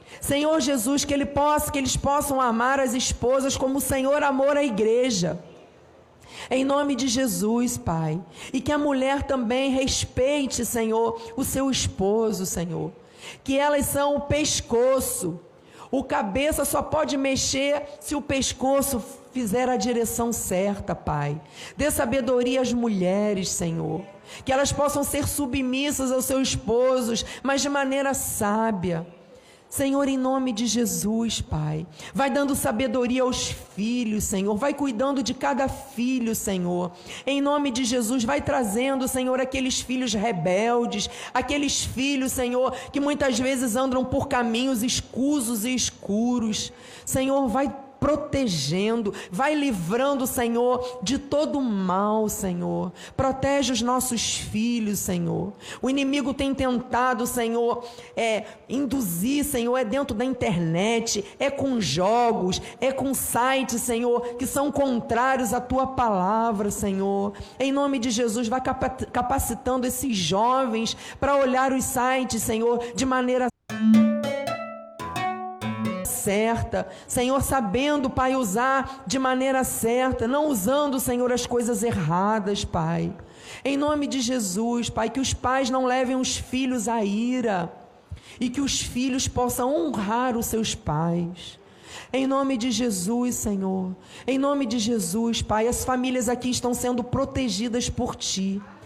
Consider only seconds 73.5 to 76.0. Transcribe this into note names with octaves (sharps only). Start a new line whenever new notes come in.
A3
D4
C#4
E5
E2
F#4
A2
F#3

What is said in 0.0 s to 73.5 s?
Senhor Jesus, que ele possa, que eles possam amar as esposas como o Senhor amou a igreja. Em nome de Jesus, Pai. E que a mulher também respeite, Senhor, o seu esposo, Senhor. Que elas são o pescoço. O cabeça só pode mexer se o pescoço fizer a direção certa, Pai. Dê sabedoria às mulheres, Senhor. Que elas possam ser submissas aos seus esposos, mas de maneira sábia Senhor, em nome de Jesus, Pai, vai dando sabedoria aos filhos, Senhor, vai cuidando de cada filho, Senhor. Em nome de Jesus, vai trazendo, Senhor, aqueles filhos rebeldes, aqueles filhos, Senhor, que muitas vezes andam por caminhos escusos e escuros. Senhor, vai protegendo, vai livrando, Senhor, de todo mal, Senhor. Protege os nossos filhos, Senhor. O inimigo tem tentado, Senhor, é induzir, Senhor, é dentro da internet, é com jogos, é com sites, Senhor, que são contrários à tua palavra, Senhor. Em nome de Jesus, vai capacitando esses jovens para olhar os sites, Senhor, de maneira